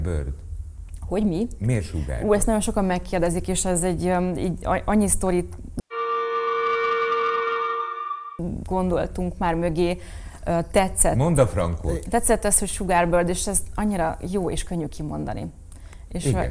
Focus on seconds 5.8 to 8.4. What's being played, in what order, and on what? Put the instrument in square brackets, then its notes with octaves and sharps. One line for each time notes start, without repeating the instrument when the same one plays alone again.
[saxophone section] F4 F#4 A#4 [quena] D6